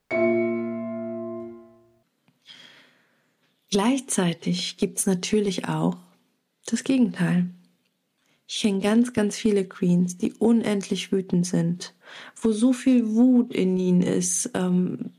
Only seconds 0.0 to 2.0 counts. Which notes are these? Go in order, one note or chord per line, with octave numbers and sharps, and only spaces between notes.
A#2 F4 E5 C#7